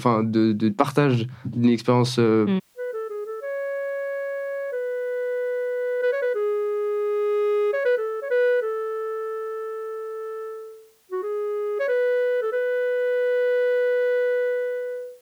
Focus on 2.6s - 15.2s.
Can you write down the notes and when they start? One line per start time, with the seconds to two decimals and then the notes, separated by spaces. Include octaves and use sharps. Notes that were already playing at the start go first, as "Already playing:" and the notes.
2.78 B4
2.93 A4
3.10 G#4
3.26 A4
3.42 C#5
4.72 B4
6.02 B4
6.12 C#5
6.22 B4
6.35 G#4
7.73 C#5
7.85 B4
7.98 A4
8.22 C#5
8.31 B4
8.62 A4
11.12 F#4
11.23 G#4
11.79 C#5
11.88 B4
12.42 A4
12.52 B4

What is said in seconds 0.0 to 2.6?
enfin, de, de partage d'une expérience euh, Mm.